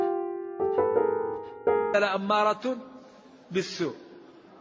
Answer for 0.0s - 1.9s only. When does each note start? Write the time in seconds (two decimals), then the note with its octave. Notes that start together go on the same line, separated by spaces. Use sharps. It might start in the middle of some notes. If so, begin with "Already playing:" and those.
Already playing: F4 G4
0.60 G4 A4
0.78 A4 B4
0.96 G#4 A#4
1.67 G#4 A#4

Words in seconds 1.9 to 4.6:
لأمارة بالسوء.